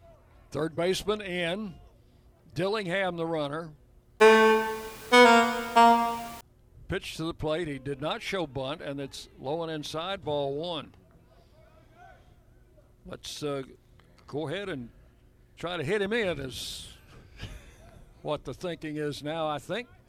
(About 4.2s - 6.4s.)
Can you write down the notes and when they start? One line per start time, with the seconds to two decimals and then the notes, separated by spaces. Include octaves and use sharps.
4.21 A3
5.12 B3
5.25 A#3
5.76 A#3